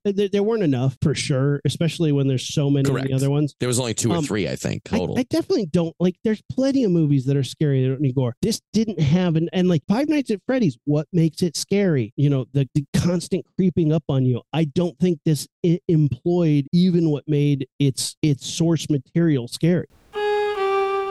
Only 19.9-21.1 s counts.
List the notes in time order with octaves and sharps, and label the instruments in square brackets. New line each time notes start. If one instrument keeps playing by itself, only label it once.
[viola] G#4
G4